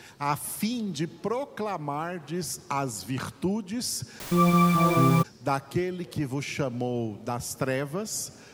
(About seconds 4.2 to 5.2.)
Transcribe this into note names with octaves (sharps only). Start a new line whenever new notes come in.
F3 D6
F3
E3
C3